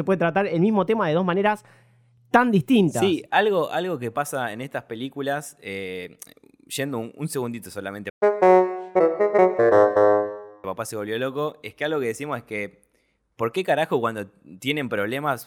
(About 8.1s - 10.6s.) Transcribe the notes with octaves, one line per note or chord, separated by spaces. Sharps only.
G#3
F#3
F#3
E3
G#3
G#3
F#3
A#2
G#2
G#2